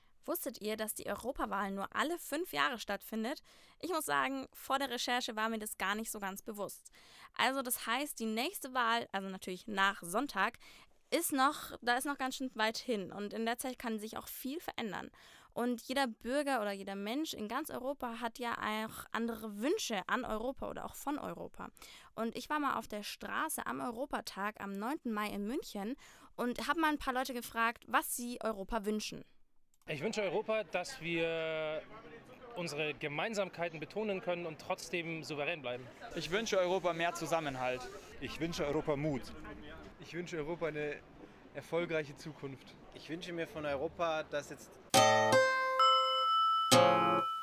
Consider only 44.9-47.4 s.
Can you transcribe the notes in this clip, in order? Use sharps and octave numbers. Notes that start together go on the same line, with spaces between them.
A2 A4 D#5
C5
E6
A2 C#3 F3